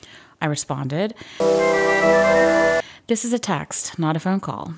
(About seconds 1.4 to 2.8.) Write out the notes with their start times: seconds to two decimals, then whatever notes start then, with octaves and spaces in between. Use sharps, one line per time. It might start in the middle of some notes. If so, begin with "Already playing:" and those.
Already playing: G2 E3 G3
1.59 C5
1.73 G4
1.87 G4
2.02 E2 E3 G3 E5
2.12 D5
2.24 C5
2.35 C4
2.45 D4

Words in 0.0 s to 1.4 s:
I responded,